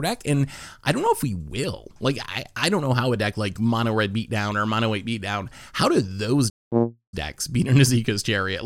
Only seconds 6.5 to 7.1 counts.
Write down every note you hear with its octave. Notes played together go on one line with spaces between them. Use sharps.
A#2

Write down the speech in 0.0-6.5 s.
deck, and I don't know if we will. Like, I, I don't know how a deck like mono red beatdown or mono white beatdown, how do those